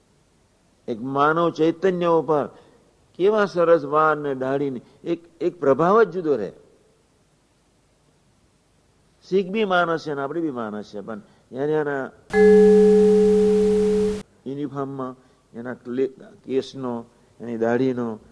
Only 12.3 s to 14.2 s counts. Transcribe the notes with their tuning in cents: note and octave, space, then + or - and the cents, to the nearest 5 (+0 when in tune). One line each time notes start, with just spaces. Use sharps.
G3 +0 G#4 +35